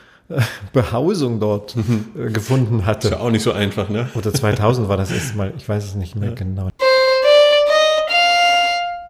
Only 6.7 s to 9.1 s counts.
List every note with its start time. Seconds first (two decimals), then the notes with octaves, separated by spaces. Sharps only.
6.81 C5
7.25 D5
7.68 D#5
8.10 F5